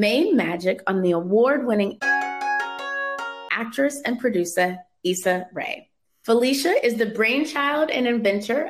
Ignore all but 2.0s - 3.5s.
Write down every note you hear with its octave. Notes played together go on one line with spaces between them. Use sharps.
C#4 F#4 G#5
F#5
G#5
A#4
C#5
A#4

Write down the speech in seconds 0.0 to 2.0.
mane magic on the award winning